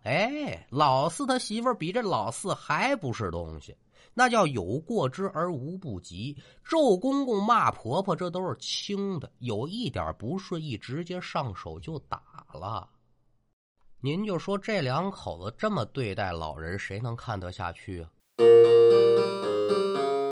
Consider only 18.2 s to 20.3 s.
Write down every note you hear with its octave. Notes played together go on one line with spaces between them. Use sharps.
A#2
A#2
G3
G3
G#2
G3
C#3